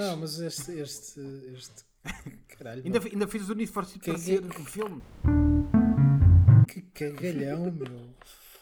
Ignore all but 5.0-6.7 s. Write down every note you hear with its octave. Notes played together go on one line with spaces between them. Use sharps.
D#1 D4
A3 B3
C#3
G#1 F2
A2 C3 D#3